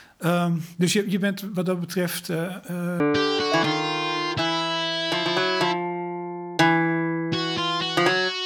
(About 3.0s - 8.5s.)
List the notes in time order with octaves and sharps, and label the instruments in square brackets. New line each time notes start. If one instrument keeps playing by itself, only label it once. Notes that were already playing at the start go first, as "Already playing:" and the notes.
Already playing: [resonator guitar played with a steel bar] D3
[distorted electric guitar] G4
F#4
[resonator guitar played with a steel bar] E3
[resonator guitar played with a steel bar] D#3 [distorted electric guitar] F4
[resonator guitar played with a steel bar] E3 [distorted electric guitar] E4
[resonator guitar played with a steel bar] F3
F3
F#3
F3
E3
[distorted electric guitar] F#4
F4
F#4
[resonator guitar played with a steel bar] F3
F#3